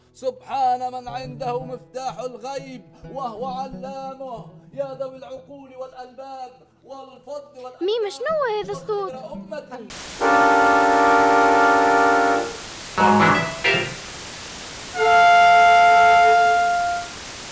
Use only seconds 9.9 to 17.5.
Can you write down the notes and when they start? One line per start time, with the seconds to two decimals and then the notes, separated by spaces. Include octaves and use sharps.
10.20 C#4 D4 F4 G4 A4 A#4
12.98 G#2 F#3
13.20 E3 F#3 G#3 D4 E4
13.35 E5
13.64 F4 G4 A#4 C5 E5 F5
14.96 A4 F5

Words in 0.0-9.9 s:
سبحان من عنده مفتاح الغيب وهو علامه. يا ذوي العقول والألباب والفضل والألباب ميمة شنو هذا الصوت؟